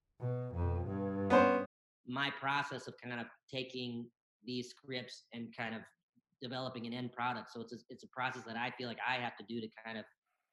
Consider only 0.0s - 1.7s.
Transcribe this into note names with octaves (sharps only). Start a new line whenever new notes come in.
B2
F2 B2
G2
B3 C#4 C5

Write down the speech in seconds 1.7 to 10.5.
my process of kind of taking these scripts and kind of developing an end product. So it's a, it's a process that I feel like I have to do to kind of,